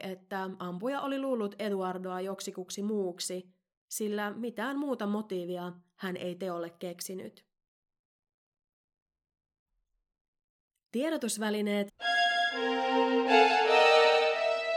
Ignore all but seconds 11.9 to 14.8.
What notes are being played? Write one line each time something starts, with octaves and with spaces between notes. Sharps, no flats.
F5 G#6
C4 A#4
A4 F5 F#5 G#5 A5
A#4 D5 D#5 F#5 G5 E6
E5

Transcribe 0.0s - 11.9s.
että ampuja oli luullut Eduardoa joksikuksi muuksi, sillä mitään muuta motiivia hän ei teolle keksinyt. Tiedotusvälineet